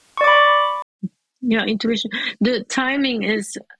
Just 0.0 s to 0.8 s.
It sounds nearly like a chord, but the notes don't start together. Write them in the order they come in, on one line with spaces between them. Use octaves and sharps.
C#6 D5 D6 B5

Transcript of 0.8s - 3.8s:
Yeah, intuition. The timing is